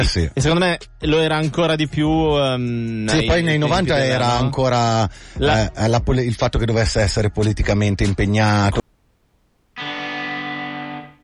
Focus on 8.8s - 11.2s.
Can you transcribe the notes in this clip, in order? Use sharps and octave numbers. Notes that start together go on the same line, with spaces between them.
D3 B3